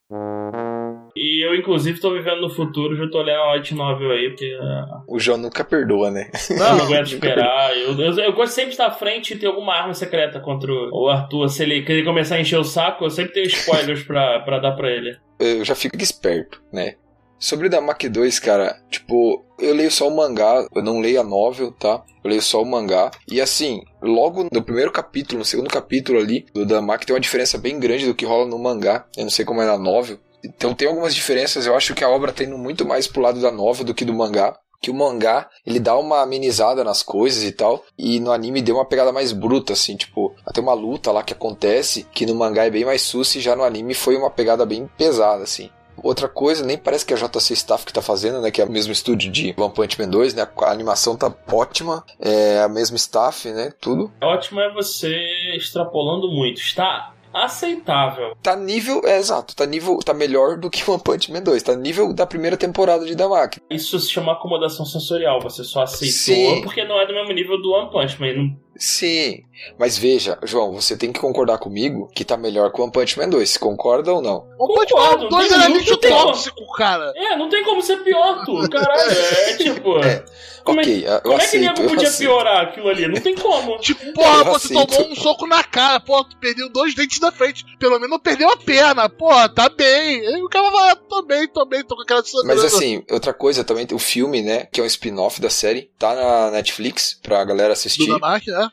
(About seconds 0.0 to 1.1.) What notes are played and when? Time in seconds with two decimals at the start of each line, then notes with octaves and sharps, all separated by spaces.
0.11 G#2
0.53 A#2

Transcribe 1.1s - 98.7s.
E eu, inclusive, tô vivendo no futuro, já tô lendo a Light Novel aí, porque ah, O João nunca perdoa, né? eu não aguento esperar. Eu, eu, eu gosto sempre de estar à frente e ter alguma arma secreta contra o Arthur. Se ele, ele começar a encher o saco, eu sempre tenho spoilers pra, pra dar pra ele. Eu já fico esperto, né? Sobre o da Mac 2, cara, tipo, eu leio só o mangá, eu não leio a novel, tá? Eu leio só o mangá. E assim, logo no primeiro capítulo, no segundo capítulo ali do Damak, tem uma diferença bem grande do que rola no mangá. Eu não sei como é na novel. Então tem algumas diferenças, eu acho que a obra tá indo muito mais pro lado da novel do que do mangá. Que o mangá, ele dá uma amenizada nas coisas e tal. E no anime deu uma pegada mais bruta, assim, tipo, até uma luta lá que acontece, que no mangá é bem mais sussa e já no anime foi uma pegada bem pesada, assim. Outra coisa, nem parece que é a JC Staff que tá fazendo, né? Que é o mesmo estúdio de One Punch Man 2, né? A animação tá ótima, é a mesma staff, né? Tudo. Ótimo é você extrapolando muito. Está aceitável. Tá nível, é exato, tá nível, tá melhor do que One Punch Man 2, tá nível da primeira temporada de Damaki. Isso se chama acomodação sensorial. Você só aceitou Sim. porque não é do mesmo nível do One Punch Man. Não- Sim, mas veja, João, você tem que concordar comigo que tá melhor que One Punch Man 2, Concorda ou não? O Punch Man 2 tem era muito lixo tóxico, cara. É, não tem como ser pior, tu. Caralho, é tipo. É, Como ok, é, como é que aceito, nego eu podia aceito. piorar aquilo ali? Não tem como. Tipo, porra, Eu você aceito. tomou um soco na cara, porra, tu perdeu dois dentes da frente. Pelo menos não perdeu a perna, porra, tá bem. Aí o cara vai, tô bem, tô bem, tô com aquela Mas assim, outra coisa também, o filme, né, que é um spin-off da série, tá na Netflix pra galera assistir. Do Damark, né?